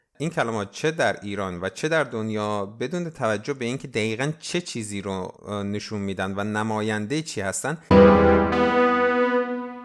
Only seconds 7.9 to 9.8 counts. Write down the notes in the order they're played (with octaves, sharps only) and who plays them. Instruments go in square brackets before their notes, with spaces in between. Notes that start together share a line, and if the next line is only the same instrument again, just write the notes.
[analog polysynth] E2 G3 G#3 [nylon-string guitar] C4 E4 B4
[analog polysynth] B3